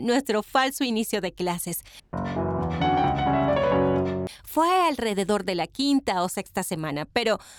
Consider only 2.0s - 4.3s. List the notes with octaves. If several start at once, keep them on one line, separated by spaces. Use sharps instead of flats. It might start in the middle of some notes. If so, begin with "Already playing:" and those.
F#1
F#2 E3
E2
D3 F#3 C#4 F#5
G5
C#2 F#5
F#5
C#3 G3 C#4
E5
F#1 D5
C#5
B4
F#2 C#3 F#3 C#4 C#5
F#2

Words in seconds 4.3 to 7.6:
Fue alrededor de la quinta o sexta semana, pero